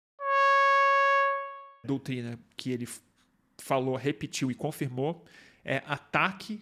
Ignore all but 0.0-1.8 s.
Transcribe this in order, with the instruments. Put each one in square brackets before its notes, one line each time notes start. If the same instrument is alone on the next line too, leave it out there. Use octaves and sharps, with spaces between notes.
[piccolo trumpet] C#5